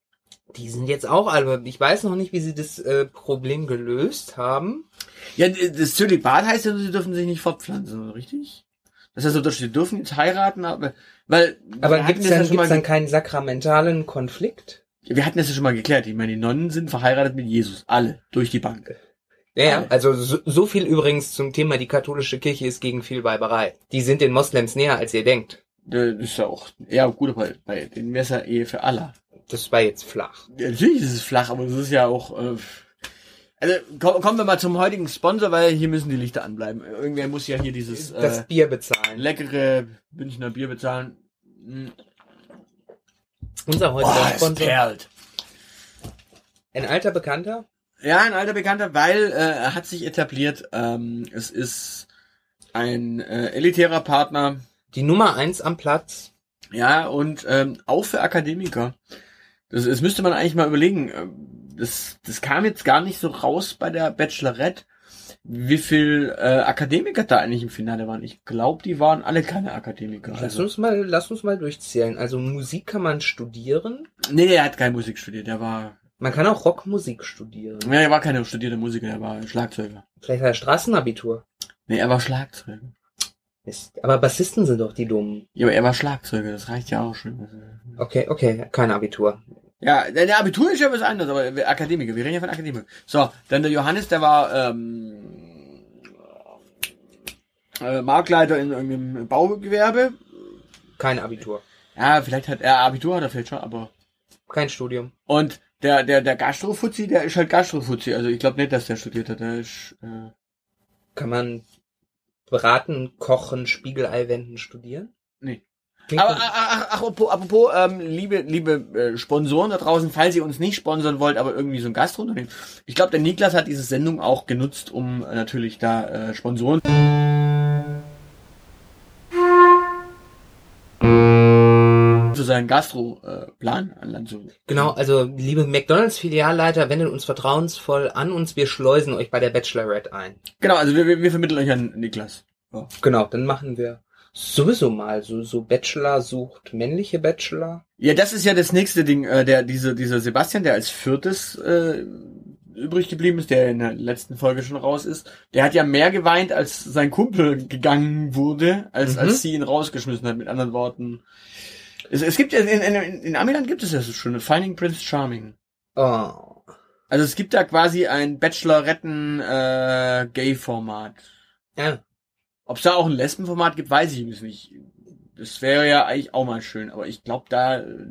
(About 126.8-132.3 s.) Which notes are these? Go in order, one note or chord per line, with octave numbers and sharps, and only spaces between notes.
D3 D4
F4
A#2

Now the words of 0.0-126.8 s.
Die sind jetzt auch alle. Ich weiß noch nicht, wie sie das äh, Problem gelöst haben. Ja, das Zölibat heißt ja, sie dürfen sich nicht fortpflanzen, richtig? Das heißt, also, sie dürfen jetzt heiraten, aber, weil, Aber gibt's das dann, ja gibt's dann keinen sakramentalen Konflikt? wir hatten das ja schon mal geklärt. Ich meine, die Nonnen sind verheiratet mit Jesus. Alle. Durch die Bank. Ja, also so, so viel übrigens zum Thema, die katholische Kirche ist gegen viel Weiberei. Die sind den Moslems näher, als ihr denkt. Das ist ja auch, ja, gut, aber bei den Messer Ehe für Allah. Das war jetzt flach. Ja, natürlich ist es flach, aber es ist ja auch. Äh, also komm, kommen wir mal zum heutigen Sponsor, weil hier müssen die Lichter anbleiben. Irgendwer muss ja hier dieses Das äh, Bier bezahlen. leckere Münchner Bier bezahlen. Mm. Unser heutiger Boah, Sponsor. perlt. Ein alter Bekannter. Ja, ein alter Bekannter, weil äh, er hat sich etabliert. Ähm, es ist ein äh, elitärer Partner. Die Nummer eins am Platz. Ja, und ähm, auch für Akademiker. Das, das müsste man eigentlich mal überlegen. Ähm, Das, das kam jetzt gar nicht so raus bei der Bachelorette, wie viel äh, Akademiker da eigentlich im Finale waren. Ich glaube, die waren alle keine Akademiker. Lass Also, uns mal, lass uns mal durchzählen. Also Musik kann man studieren. nee, er hat keine Musik studiert. Der war, Man kann auch Rockmusik studieren. nee, er war keine studierte Musiker. Er war Schlagzeuger. Vielleicht hat er Straßenabitur. Nee, er war Schlagzeuger. Mist. Aber Bassisten sind doch die Dummen. Ja, aber er war Schlagzeuger. Das reicht ja auch schon. Okay, okay, kein Abitur. Ja, der, der Abitur ist ja was anderes, aber Akademiker, wir reden ja von Akademiker. So, dann der Johannes, der war ähm, äh, Marktleiter in irgendeinem Baugewerbe. Kein Abitur. Ja, vielleicht hat er Abitur hat er vielleicht schon, aber Kein Studium. und der der der Gastrofuzzi, der ist halt Gastrofuzzi. Also ich glaube nicht, dass der studiert hat. Der ist äh, Kann man braten, kochen, Spiegelei wenden, studieren? Nee. Klingt Aber ach, ach, apropos, apropos ähm, liebe liebe äh, Sponsoren da draußen, falls ihr uns nicht sponsern wollt, aber irgendwie so ein Gastrounternehmen. Ich glaube, der Niklas hat diese Sendung auch genutzt, um äh, natürlich da äh, Sponsoren